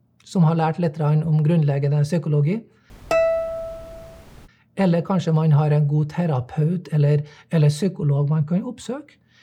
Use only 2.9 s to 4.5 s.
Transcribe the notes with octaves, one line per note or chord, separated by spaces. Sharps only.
E5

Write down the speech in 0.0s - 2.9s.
som har lært litt om grunnleggende psykologi.